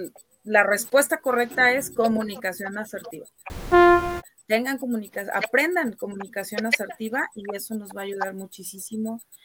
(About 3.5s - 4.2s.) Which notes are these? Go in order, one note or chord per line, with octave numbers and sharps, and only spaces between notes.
F4